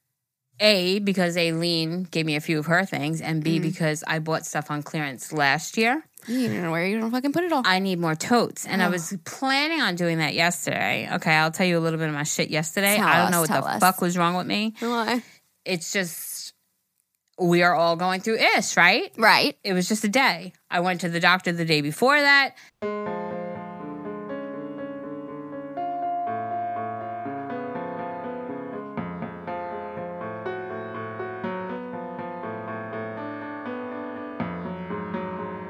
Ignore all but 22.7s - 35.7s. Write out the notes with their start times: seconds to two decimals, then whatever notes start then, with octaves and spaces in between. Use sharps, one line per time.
22.82 G#3
23.06 F3
23.31 F3
23.55 F3
23.80 D3
24.05 G#3
24.29 C#4
24.54 D3
24.78 C#4
25.03 D3
25.28 D3
25.52 C#4
25.77 F4
26.02 F4
26.27 A2
26.51 F4
26.76 A2
27.01 F4
27.25 C#3
27.50 B3
27.75 F3
27.99 F3
28.24 B3
28.49 C#3
28.73 G#3
28.97 F2
29.22 F2
29.47 F3
29.72 G#3
29.97 F3
30.21 A2
30.46 F#4
30.70 A2
30.94 A2
31.19 F#4
31.44 F#3
31.69 B3
31.93 F3
32.19 F3
32.43 A2
32.68 A2
32.93 A2
33.17 D4
33.41 D4
33.66 B3
33.91 D4
34.16 D4
34.40 F2
34.65 F#3
34.90 G#2
35.14 F#3
35.38 G#2